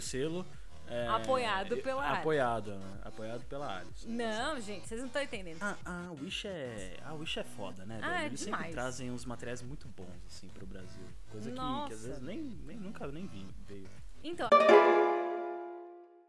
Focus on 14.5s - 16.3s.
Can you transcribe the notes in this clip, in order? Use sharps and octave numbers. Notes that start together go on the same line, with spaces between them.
D5
D#5
F4 G#4 B4 D5 E5